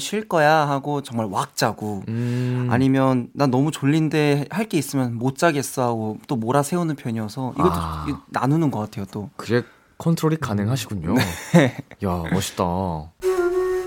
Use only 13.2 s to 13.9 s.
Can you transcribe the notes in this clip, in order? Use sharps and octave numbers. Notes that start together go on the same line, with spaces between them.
F#4
F4
F#4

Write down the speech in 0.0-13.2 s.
쉴 거야 하고 정말 왁 자고 음. 아니면 난 너무 졸린데 할게 있으면 못 자겠어 하고 또 몰아 세우는 편이어서 이것도 아. 나누는 것 같아요 또. 그게 컨트롤이 가능하시군요. 야, 멋있다.